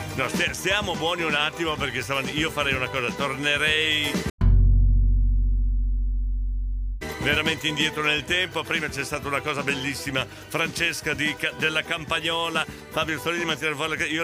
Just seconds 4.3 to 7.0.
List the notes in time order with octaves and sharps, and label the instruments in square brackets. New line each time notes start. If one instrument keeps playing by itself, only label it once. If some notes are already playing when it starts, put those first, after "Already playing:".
[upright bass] F#1 B2